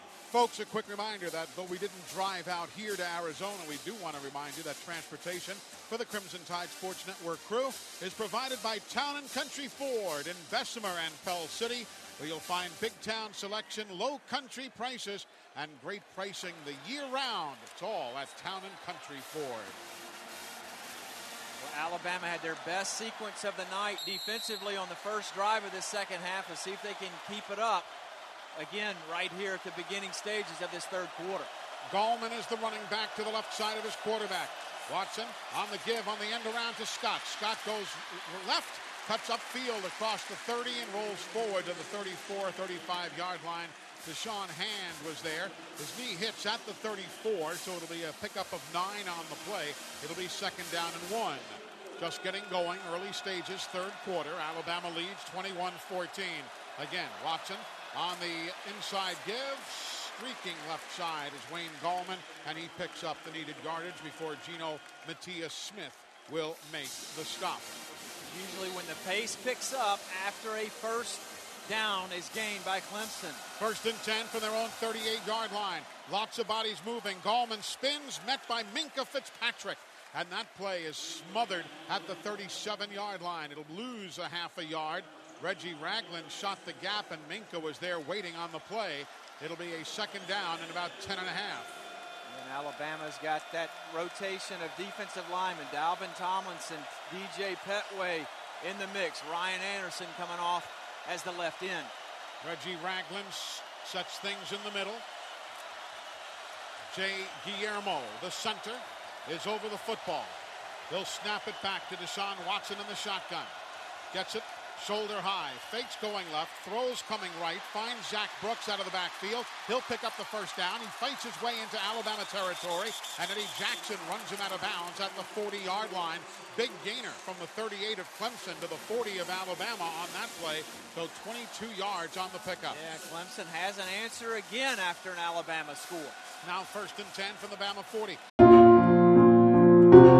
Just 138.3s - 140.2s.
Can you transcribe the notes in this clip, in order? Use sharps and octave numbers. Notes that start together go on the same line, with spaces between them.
A#2 F4
F3
A#2
F3
C3 F#4